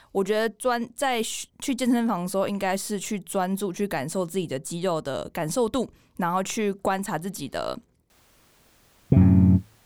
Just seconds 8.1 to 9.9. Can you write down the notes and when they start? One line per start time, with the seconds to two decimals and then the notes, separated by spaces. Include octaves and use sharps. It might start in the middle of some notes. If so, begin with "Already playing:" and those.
9.12 C3
9.16 F#2
9.21 A2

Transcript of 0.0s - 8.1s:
我觉得专在去健身房的时候，应该是去专注去感受自己的肌肉的感受度，然后去观察自己的